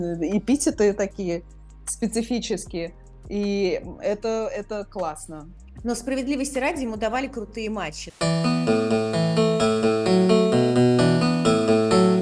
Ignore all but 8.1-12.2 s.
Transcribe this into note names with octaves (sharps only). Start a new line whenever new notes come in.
E3 D5
B3
A2
A2
E3
A3
A2 E4
A2
F#3
A3
B2
B2
E3 D4
B3
A2 E4
A2
F#3 A4